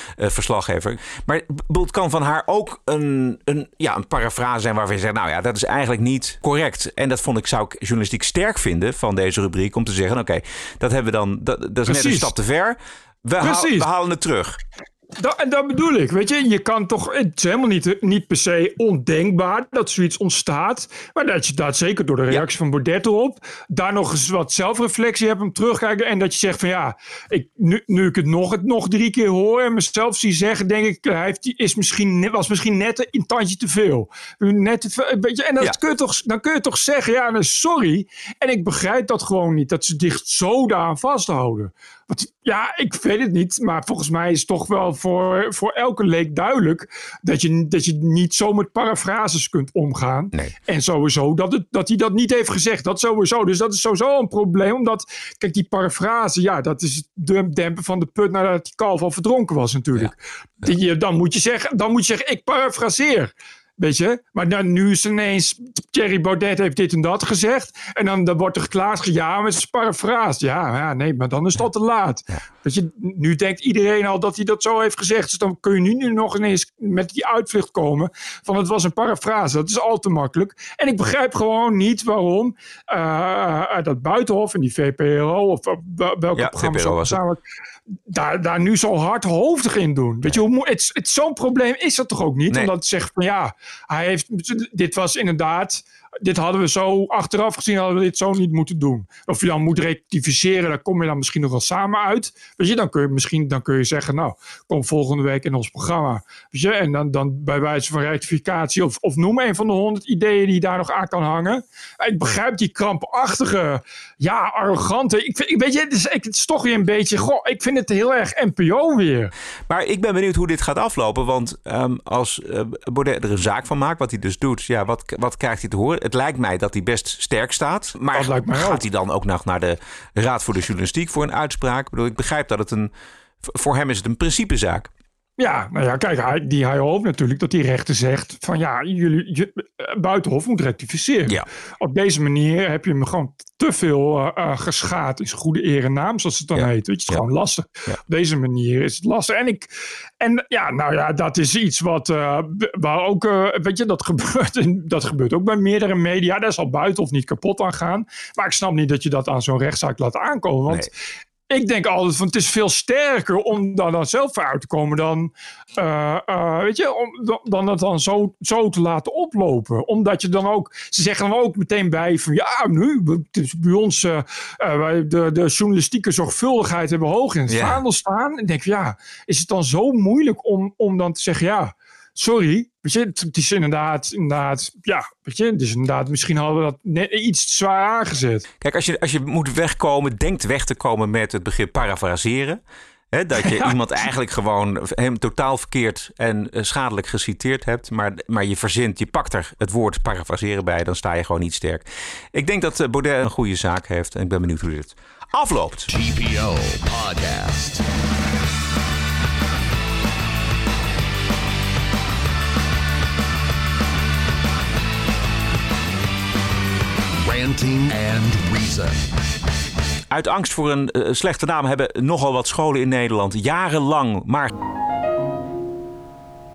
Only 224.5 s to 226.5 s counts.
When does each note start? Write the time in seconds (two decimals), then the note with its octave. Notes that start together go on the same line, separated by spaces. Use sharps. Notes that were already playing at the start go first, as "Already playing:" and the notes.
Already playing: D#2 G#2
224.59 G#1 A#5
224.74 G#1 G#5
224.88 G#1 F5
225.02 F3 D#5
225.18 C#3
225.32 G#1
225.46 F3